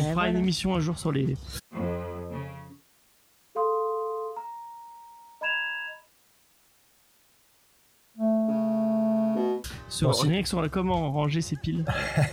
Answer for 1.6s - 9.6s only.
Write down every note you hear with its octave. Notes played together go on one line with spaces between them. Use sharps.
F2
C#3
G#4 A4 F5 C6 D#6
A#5
D#5 A#5 B5 G#6 E7 F7
A3
C#3
B2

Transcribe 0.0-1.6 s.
fera voilà. une émission un jour sur les